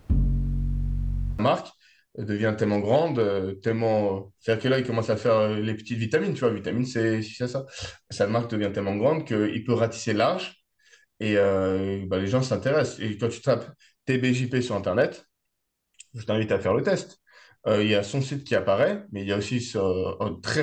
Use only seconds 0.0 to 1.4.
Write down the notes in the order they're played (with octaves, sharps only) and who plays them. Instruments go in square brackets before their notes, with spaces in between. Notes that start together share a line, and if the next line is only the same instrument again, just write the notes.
[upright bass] F#1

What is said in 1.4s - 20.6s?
marque devient tellement grande, tellement... C'est-à-dire que là, il commence à faire les petites vitamines, tu vois, vitamine c'est ça. Sa marque devient tellement grande qu'il peut ratisser large et euh, bah, les gens s'intéressent. Et quand tu tapes TBJP sur Internet, je t'invite à faire le test. Euh, il y a son site qui apparaît, mais il y a aussi euh, très